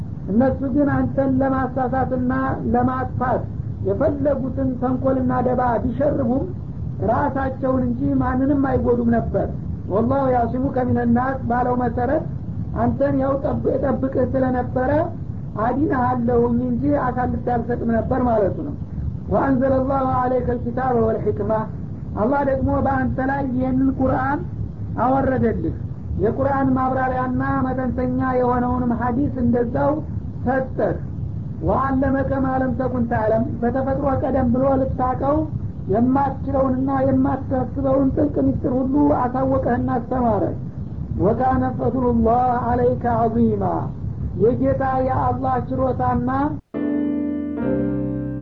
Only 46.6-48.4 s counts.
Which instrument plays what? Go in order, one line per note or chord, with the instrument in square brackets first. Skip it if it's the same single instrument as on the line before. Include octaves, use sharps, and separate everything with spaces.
[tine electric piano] E2 E3 A3 [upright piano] D4
[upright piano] A#3
[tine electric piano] C2 C3 G3 D4 [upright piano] C4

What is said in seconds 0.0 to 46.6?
እነሱ ግን አንተን ለማሳሳትና ለማጥፋት የፈለጉትን ተንኮልና ደባ ቢሸርቡም ራሳቸውን እንጂ ማንንም አይጎዱም ነበር። ወላሁ ያሲሙ ከሚነናስ ባለው መሰረት አንተን ያው ጠብቅህ ስለነበረ አዲንሃለሁኝ እንጂ አሳልፌ አልሰጥም ነበር ማለቱ ነው። ወአንዘለ ላሁ አለይከ ልኪታብ ወልሕክማ አላህ ደግሞ በአንተ ላይ ይህንን ቁርአን አወረደልህ የቁርአን ማብራሪያና መተንተኛ የሆነውንም ሀዲስ እንደዛው ሰጠህ። ወአለመከ ማለም ተኩን ታለም በተፈጥሮ ቀደም ብሎ ልታቀው የማትችለውንና የማታስበውን ጥልቅ ምስጢር ሁሉ አሳወቀህና አስተማረ ወካነ ፈድሉላህ አለይከ አዚማ የጌታ የአላህ ችሮታና